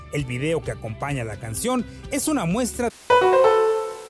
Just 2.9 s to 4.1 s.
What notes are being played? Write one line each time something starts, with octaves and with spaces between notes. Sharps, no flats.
B4
F#4
C5
A4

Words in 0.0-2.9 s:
El video que acompaña la canción es una muestra